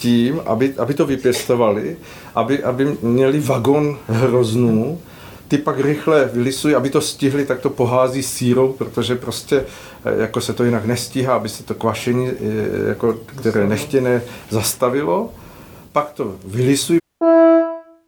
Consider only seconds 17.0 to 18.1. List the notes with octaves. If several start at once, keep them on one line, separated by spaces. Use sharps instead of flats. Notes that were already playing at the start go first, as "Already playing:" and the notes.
E4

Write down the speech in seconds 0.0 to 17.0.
tím, aby, aby to vypěstovali, aby, aby měli vagon hroznů, ty pak rychle vylisují, aby to stihli, tak to pohází sírou, protože prostě eh, jako se to jinak nestíhá, aby se to kvašení, eh, jako, které nechtěné, zastavilo. Pak to vylisují,